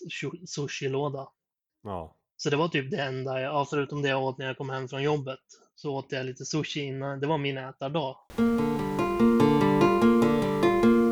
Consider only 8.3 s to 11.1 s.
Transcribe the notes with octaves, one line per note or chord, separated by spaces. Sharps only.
A#3
D3
G3
F4
A#3
D3
G3
F4
A#3
D3
G3
F4
A#3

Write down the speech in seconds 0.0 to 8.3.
su- sushi-låda. ja, Så det var typ det enda, jag, ja, förutom det jag åt när jag kom hem från jobbet, så åt jag lite sushi innan. Det var min ätardag.